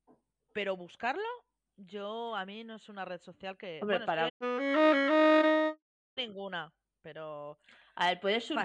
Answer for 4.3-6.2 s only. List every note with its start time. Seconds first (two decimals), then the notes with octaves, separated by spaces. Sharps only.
4.42 B3
4.59 C#4
4.75 D#4
4.93 C#4
5.09 D#4
5.43 D#4